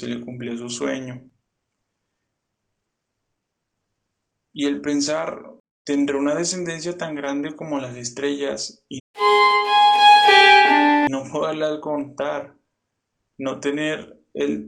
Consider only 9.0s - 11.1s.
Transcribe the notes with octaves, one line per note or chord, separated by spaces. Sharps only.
G#4 C6
G#5
G#5
G4 G#5
D4